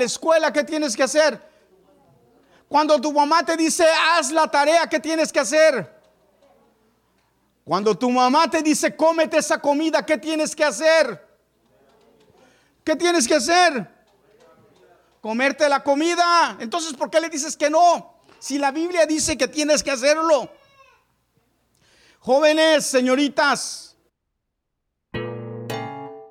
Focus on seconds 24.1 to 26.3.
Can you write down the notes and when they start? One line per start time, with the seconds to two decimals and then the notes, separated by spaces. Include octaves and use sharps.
25.14 A#2 G#3 F4 A4 B4
25.70 C#3 A4 E5 G5